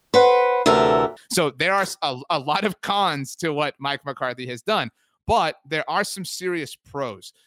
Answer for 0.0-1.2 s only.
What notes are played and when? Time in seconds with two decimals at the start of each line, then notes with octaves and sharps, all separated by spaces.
0.14 B4 C5 F#5
0.66 D2 C3 E3 A4 A#4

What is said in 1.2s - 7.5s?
So there are a, a lot of cons to what Mike McCarthy has done but there are some serious pros.